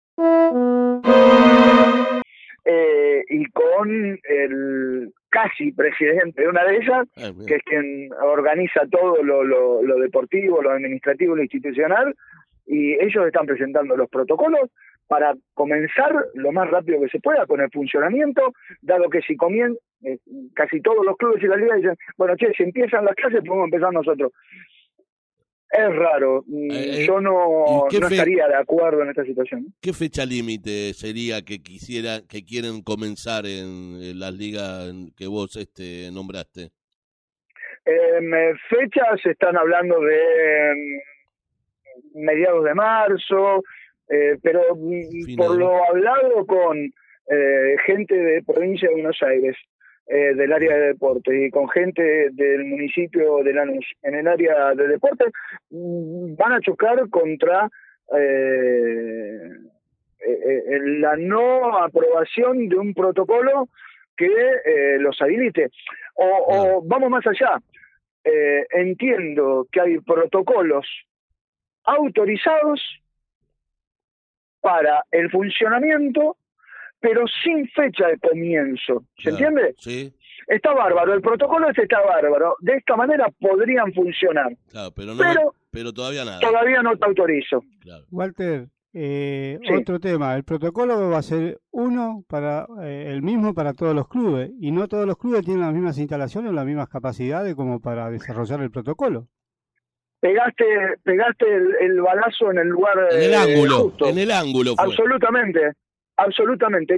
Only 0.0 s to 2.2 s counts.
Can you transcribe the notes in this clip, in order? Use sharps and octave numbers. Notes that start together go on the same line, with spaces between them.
E4
B3
A#3 B3 C5 D#5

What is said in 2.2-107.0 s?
eh, y con el casi presidente de una de ellas, que es quien organiza todo lo, lo, lo deportivo, lo administrativo, lo institucional, y ellos están presentando los protocolos para comenzar lo más rápido que se pueda con el funcionamiento, dado que si comien eh, casi todos los clubes y las ligas dicen, bueno, che, si empiezan las clases podemos empezar nosotros. Es raro, mm, Eh, eh, yo no, ¿y qué no fe- estaría de acuerdo en esta situación. ¿Qué fecha límite sería que quisiera, que quieren comenzar en, en las ligas que vos este, nombraste? Em, eh, fechas están hablando de em, mediados de marzo, eh, pero por lo hablado con eh, gente de provincia de Buenos Aires, eh, del área de deporte, y con gente del municipio de Lanús en el área de deporte, mm, van a chocar contra eh, la no aprobación de un protocolo que eh, los habilite. O, o vamos más allá, eh, entiendo que hay protocolos autorizados para el funcionamiento, pero sin fecha de comienzo. ¿Se Claro. entiende? Sí, Está bárbaro, el protocolo este está bárbaro. De esta manera podrían funcionar, claro, pero no, pero pero todavía nada. todavía no te autorizo. Claro. Walter, eh, Sí. otro tema. El protocolo va a ser uno para eh, el mismo para todos los clubes y no todos los clubes tienen las mismas instalaciones o las mismas capacidades como para desarrollar el protocolo. Pegaste, pegaste el, el balazo en el lugar En el eh, ángulo, justo. en el ángulo fue. Absolutamente, absolutamente.